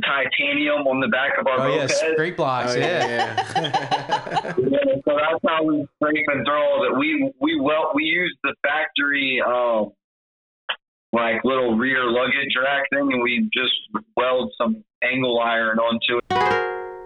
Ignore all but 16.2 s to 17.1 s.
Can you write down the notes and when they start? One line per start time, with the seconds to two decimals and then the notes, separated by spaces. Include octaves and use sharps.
16.30 F#4
16.35 B4
16.40 G#4
16.46 C5
16.51 A#4